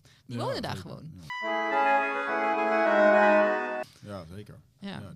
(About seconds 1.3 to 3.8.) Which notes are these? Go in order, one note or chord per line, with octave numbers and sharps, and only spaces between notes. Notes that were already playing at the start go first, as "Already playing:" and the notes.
Already playing: B5
A3 E4 G#4
C#4 G#4 A5
G#5
C#4 G#4 C#5
B4
A3 E4 G#4 F#5
G#5
A3 E4 G#4 G#5
F#5
G#3 D#4 F#4 E5
F#5
G#3 D#4 F#4 G#5
B5
A5
B3 F#4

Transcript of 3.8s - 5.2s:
Ja, ja zeker. Ja. Ja.